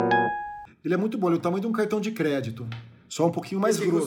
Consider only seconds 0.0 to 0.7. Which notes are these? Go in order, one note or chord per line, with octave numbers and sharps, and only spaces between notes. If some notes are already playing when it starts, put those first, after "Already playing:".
Already playing: A#2 F#3 B3
G#5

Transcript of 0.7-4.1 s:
Ele é muito bom, ele é o tamanho de um cartão de crédito. Só um pouquinho mais Esse grosso.